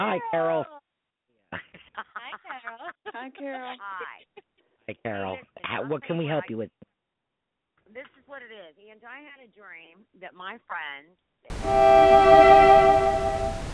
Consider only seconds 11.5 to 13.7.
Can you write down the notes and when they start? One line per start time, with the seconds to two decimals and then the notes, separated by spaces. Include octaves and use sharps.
11.65 G4 E5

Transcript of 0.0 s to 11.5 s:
Hi, Carol. Hi, Carol. Hi, Carol. Hi. Hi, Carol. How, what can we help you with? This is what it is. And I had a dream that my friend,